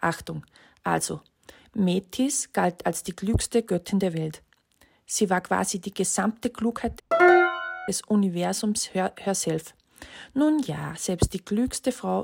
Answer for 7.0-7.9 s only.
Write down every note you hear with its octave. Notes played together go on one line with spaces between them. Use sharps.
E5
F4
F#5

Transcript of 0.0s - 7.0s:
Achtung. Also, Metis galt als die klügste Göttin der Welt. Sie war quasi die gesamte Klugheit